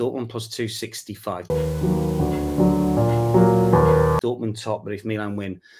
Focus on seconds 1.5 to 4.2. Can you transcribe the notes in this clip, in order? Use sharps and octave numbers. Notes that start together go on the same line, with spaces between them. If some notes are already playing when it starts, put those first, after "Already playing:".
Already playing: D#2 B4
D#3 F#3 A#3
D2
D3 F#3
A#2
F#3 A#3
D#2 B4
A#4
B4